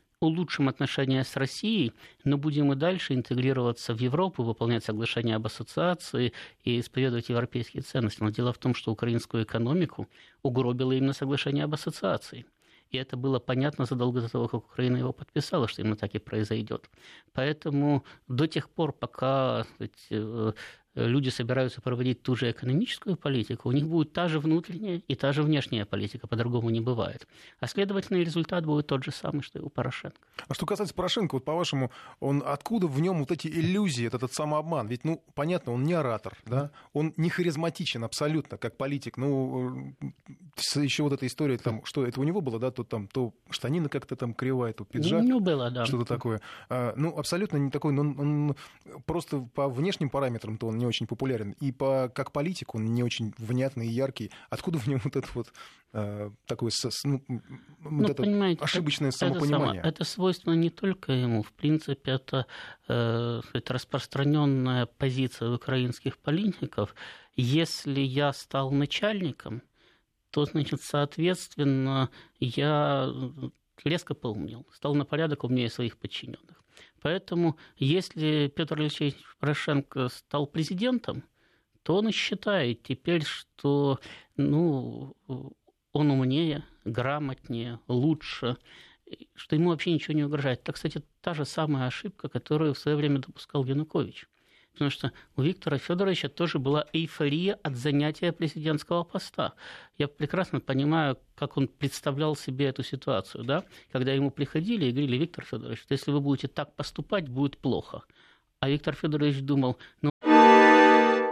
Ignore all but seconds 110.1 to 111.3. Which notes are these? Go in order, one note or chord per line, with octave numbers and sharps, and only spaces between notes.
A#3 D#4 G4 B4 A5